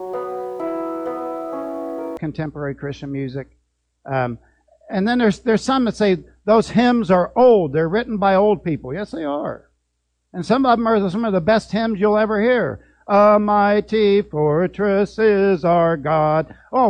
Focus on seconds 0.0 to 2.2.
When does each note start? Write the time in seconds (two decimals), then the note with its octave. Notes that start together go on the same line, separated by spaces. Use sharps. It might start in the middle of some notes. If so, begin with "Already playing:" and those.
Already playing: F#3
0.13 B3
0.59 E4
1.06 B3
1.52 C#4
1.98 A#4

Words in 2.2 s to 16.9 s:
contemporary Christian music. Um, and then there's there's some that say those hymns are old. They're written by old people. Yes, they are. And some of them are some of the best hymns you'll ever hear. A mighty fortress is our God. Oh